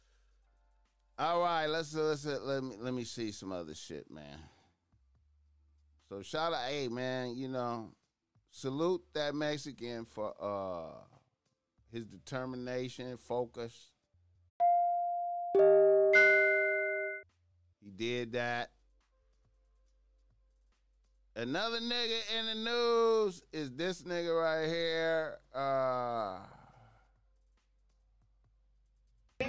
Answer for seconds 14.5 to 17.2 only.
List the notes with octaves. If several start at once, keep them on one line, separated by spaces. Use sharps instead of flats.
F5
G4 D#5
F#6 C7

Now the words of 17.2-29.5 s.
He did that. Another nigga in the news is this nigga right here. Uh